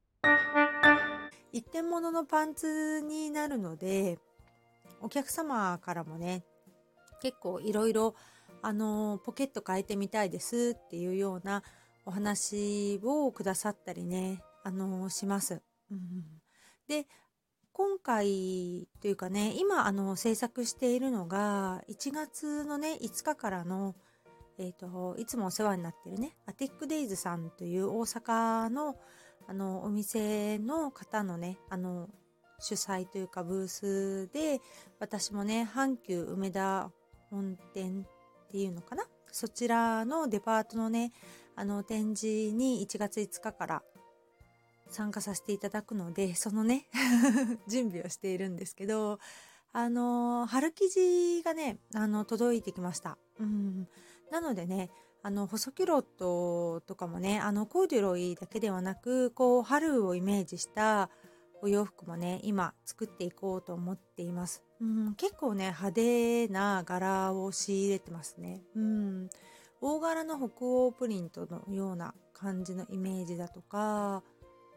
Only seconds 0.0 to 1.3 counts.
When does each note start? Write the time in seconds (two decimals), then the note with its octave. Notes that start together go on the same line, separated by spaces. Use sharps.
0.24 D4 A#6
0.54 D4
0.83 D4 A6